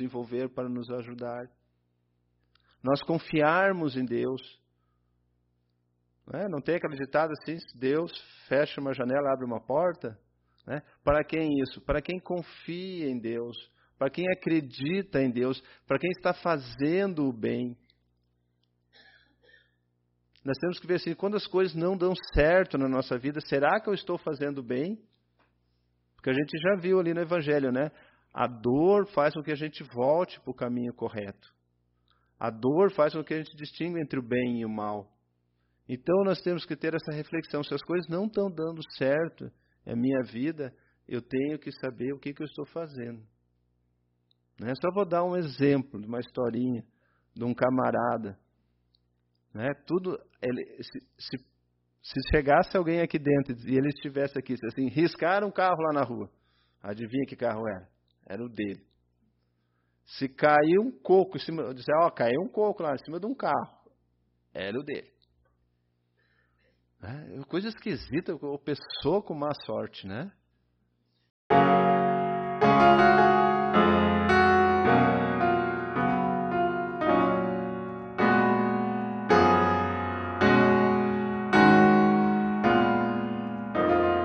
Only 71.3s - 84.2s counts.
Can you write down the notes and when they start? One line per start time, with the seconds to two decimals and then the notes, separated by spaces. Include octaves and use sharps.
71.50 C#3 F#3 A#3 C#4 G#4
72.61 C#3 G#3 C#4 G#4
72.80 F4
72.99 F#4
73.18 G#4
73.74 F2 F3 G#3
74.29 F#4
74.85 B2 F#3 A#3 C#4
75.41 F4
75.95 C#3 F#3 B3
76.51 F4
77.01 D#4
77.07 A#2 F#3 C#4 F4
78.18 A#2 G#3 B3 F#4
79.29 F#2 F3 B3 G#4
80.41 B2 G#3 C#4 F#4
81.53 G#2 D#3 G#3 C#4 F#4
82.64 A#2 G#3 B3 F4
83.75 F2 F3 A#3 D#4
83.89 F4
84.03 F4